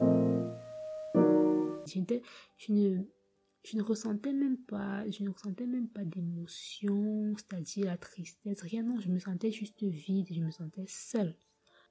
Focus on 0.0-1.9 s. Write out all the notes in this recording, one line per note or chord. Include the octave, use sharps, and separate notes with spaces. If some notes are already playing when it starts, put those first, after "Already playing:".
Already playing: A#2 F3 A3 C4 D#5
D#3 F#3 A#3 D5